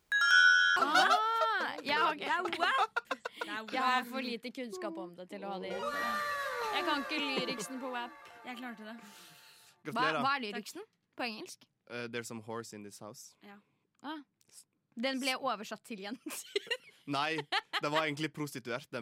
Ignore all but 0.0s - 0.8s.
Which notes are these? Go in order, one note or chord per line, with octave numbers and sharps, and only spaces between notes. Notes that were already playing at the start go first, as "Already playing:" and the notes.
G#6
F6
F#6